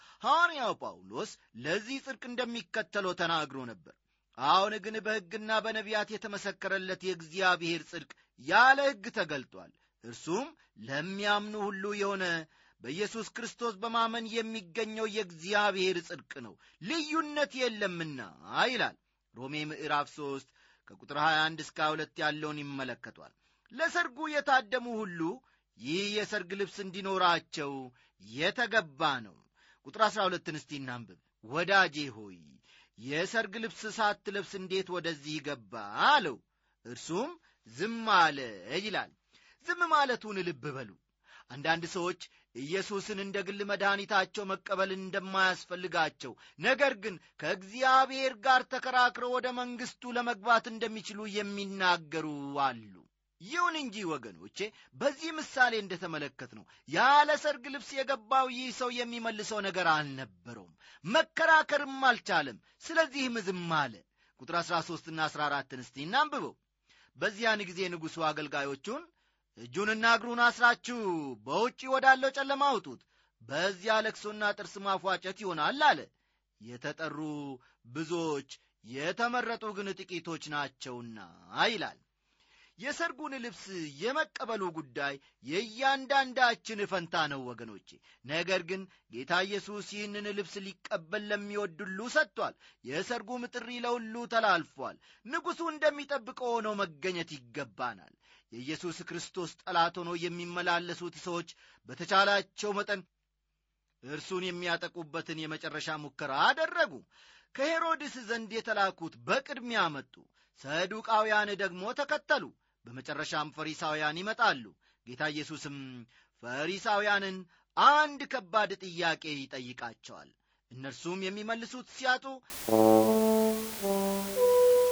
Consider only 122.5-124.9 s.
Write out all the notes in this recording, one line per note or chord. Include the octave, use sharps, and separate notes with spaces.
A2
A3
G3
B4